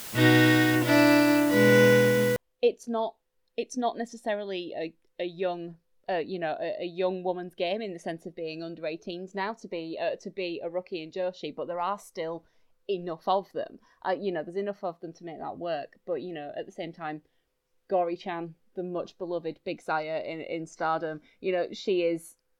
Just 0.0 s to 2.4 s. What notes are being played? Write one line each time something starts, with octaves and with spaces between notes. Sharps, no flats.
B2 D#4 F#4
D4 E4
B2 G#3 B4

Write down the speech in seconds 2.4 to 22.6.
it's not it's not necessarily a, a young uh, you know a, a, young woman's game in the sense of being under 18s now to be uh, to be a rookie in Joshi, but there are still enough of them. Uh, you know, there's enough of them to make that work. But you know, at the same time, Gory Chan, the much beloved Big Saya in in Stardom, you know, she is